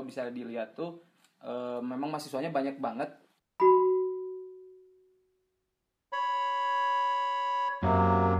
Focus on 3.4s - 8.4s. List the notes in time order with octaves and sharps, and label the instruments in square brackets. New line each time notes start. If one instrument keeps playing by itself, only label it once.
[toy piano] F#4 B5
[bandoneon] C#5 B5
[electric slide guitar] F#2 [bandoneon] C3 F#3 A#3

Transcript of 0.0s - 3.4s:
bisa dilihat tuh eh, memang mahasiswanya banyak banget.